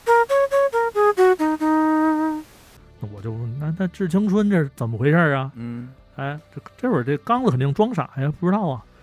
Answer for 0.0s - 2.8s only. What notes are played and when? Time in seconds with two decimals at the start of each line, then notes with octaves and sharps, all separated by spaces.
0.07 A#4
0.29 C#5
0.51 C#5
0.73 A#4
0.95 G#4
1.17 F#4
1.39 D#4
1.60 D#4